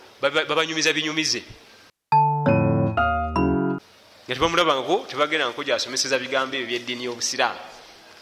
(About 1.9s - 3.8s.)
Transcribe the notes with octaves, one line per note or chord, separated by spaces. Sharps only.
D3 A5
F2 A2 C#5 D#7
D#2 F5 D#6 F6
C#3 F#3 E4 B5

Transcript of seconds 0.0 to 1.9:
babanyumiza binyumize.